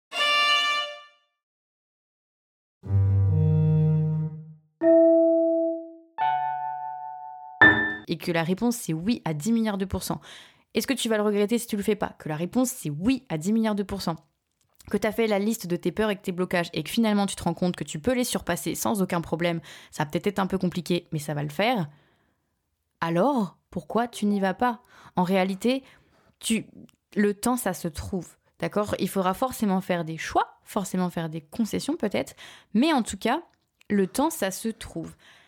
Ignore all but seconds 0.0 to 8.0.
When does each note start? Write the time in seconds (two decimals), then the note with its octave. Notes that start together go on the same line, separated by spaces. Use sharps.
0.13 D5 F5
2.84 G2
3.27 D#3
4.81 E4 E5
6.18 F#5 A5
7.61 A6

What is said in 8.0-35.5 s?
Et que la réponse c'est oui à 10 milliards de pourcents. Est-ce que tu vas le regretter si tu le fais pas? Que la réponse c'est oui à 10 milliards de pourcents. Que tu as fait la liste de tes peurs et de tes blocages et que finalement tu te rends compte que tu peux les surpasser sans aucun problème, ça va peut-être être un peu compliqué, mais ça va le faire. Alors, pourquoi tu n'y vas pas? En réalité, le temps ça se trouve. D'accord? Il faudra forcément faire des choix, forcément faire des concessions peut-être, mais en tout cas, le temps ça se trouve.